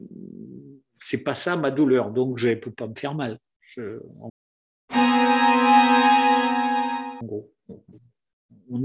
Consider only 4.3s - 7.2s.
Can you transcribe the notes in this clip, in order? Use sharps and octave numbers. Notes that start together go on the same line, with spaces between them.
B3 C4 G#5 A#5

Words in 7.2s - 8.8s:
gros, on